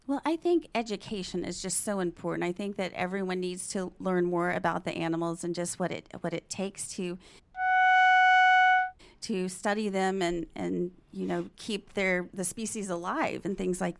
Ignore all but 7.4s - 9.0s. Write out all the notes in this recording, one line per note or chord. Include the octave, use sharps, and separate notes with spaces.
F#5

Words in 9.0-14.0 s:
to study them and and you know keep their the species alive and things like